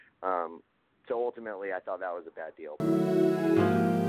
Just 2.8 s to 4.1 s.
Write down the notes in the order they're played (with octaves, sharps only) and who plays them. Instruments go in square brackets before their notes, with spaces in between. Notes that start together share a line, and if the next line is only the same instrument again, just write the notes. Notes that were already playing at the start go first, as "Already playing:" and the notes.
Already playing: [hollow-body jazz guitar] D#3 F#3 A3 [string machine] E4 E5
[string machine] F#4 F#5
G#4 G#5
[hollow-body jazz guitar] G#2 F3 A#3 [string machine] G4 G5